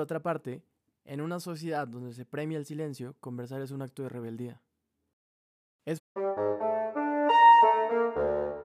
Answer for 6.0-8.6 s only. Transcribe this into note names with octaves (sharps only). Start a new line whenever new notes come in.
G3
G#2
A3
D4
A#5
A3
A#3
D2